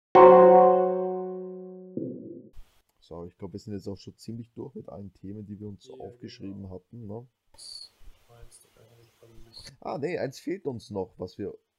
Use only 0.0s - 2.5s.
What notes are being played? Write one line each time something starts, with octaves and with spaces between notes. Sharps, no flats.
F#3 F#4 C5